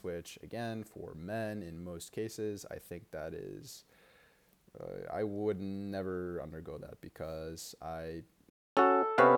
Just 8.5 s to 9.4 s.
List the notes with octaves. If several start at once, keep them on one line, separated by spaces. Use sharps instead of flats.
C#4 F#4 A4
C3 B3 C#4 B4 F5